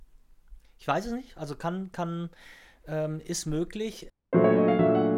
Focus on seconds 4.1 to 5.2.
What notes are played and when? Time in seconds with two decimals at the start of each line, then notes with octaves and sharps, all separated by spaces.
4.33 A#2 F#3 A3 D4 C5
4.44 C#5
4.56 D#5
4.68 F5
4.79 A#2 F#3 A3 D4 E5
4.95 F#5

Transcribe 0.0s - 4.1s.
Ich weiß es nicht. Also kann, kann, ähm, ist möglich.